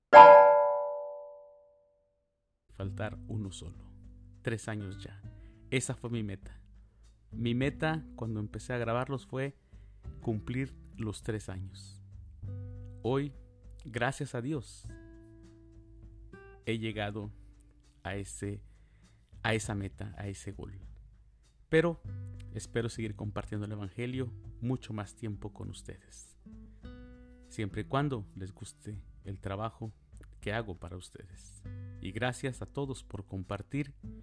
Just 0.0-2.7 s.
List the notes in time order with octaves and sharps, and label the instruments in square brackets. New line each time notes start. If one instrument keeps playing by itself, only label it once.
[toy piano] B4 D5 F#5 G#5 A5 B5